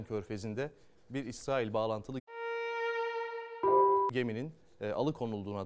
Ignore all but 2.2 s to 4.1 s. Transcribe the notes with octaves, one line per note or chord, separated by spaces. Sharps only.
A#4
G4 C5 B5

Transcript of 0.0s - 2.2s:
Körfezi'nde bir İsrail bağlantılı